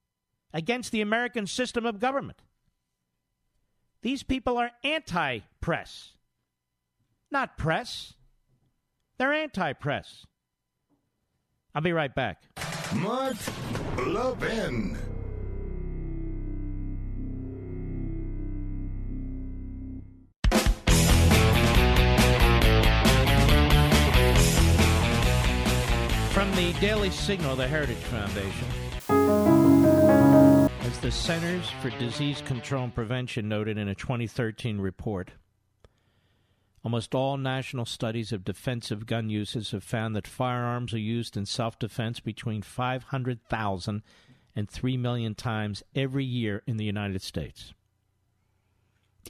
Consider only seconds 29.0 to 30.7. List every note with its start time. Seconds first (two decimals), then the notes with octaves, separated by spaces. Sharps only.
29.09 F#2 G#4
29.28 G#3
29.46 C#3 E4
29.64 F#2
29.84 F#2 D#4
29.98 D#4
30.03 G#3
30.09 C#4
30.20 C#3
30.33 D#4
30.39 F#2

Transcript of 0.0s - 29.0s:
against the American system of government. These people are anti press, not press. They're anti press. I'll be right back. Mark Levin. From the Daily Signal, the Heritage Foundation,